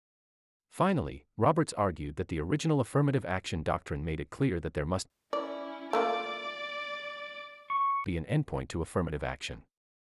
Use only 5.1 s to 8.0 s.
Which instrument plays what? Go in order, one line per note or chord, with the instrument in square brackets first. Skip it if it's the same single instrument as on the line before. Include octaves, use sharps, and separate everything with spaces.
[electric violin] C#4 E4 [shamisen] D5
[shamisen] A3 A#3 F4 [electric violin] D5 D6
[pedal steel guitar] C#6